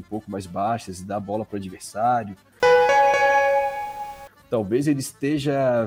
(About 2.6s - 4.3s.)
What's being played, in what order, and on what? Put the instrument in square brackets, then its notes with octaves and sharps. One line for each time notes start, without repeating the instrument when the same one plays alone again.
[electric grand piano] B4 [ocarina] G#5
[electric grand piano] C#5
C#5